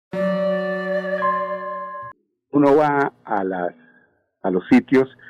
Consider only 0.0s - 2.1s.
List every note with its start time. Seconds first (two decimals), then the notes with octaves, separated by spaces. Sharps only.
0.13 F#3 D5
1.18 C6 G#6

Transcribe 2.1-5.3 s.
uno va a las a los sitios